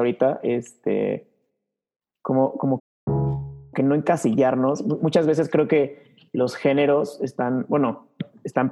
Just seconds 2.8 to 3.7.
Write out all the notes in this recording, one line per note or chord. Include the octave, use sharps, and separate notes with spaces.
C#2 C#3 E3